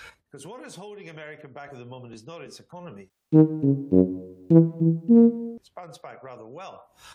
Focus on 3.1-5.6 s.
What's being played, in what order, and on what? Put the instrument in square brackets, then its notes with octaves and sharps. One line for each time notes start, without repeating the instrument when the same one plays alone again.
[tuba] D#3
C#3
F#2
E3
E3
A#3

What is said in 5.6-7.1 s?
It's bounced back rather well,